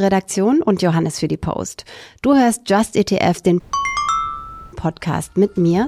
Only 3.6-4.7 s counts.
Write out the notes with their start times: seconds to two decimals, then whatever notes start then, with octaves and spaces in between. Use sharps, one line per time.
3.73 C#6
3.85 C7
3.97 D6
4.09 E6